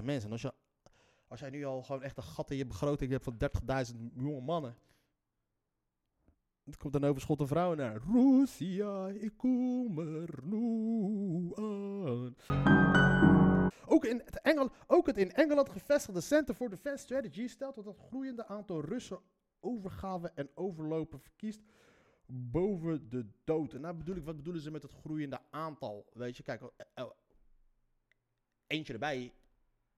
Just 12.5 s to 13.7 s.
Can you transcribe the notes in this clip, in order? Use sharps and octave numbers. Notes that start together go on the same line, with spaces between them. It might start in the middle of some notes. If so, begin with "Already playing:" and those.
Already playing: F#1 D#6
F#2 D#3 F#3 G6
F#1 F#6
F#2 D#3 F#3